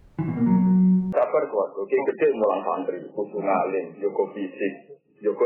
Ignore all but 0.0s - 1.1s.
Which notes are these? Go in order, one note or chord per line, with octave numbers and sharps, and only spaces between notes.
E3
B2
A#3
F#3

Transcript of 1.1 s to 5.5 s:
sabar kuat. Oke gede mulang santri. Kudu ngalim. Joko fisik. Joko